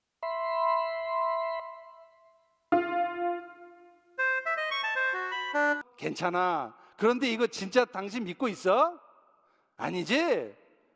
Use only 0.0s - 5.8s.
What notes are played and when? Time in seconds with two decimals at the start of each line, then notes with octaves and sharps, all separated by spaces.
0.23 E5 B5 C6
2.72 F4
4.18 C5
4.46 E5
4.57 D#5
4.71 C#6
4.84 A5
4.96 C5
5.13 F#4
5.31 B5
5.54 D4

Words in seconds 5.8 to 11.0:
괜찮아. 그런데 이거 진짜 당신 믿고 있어? 아니지?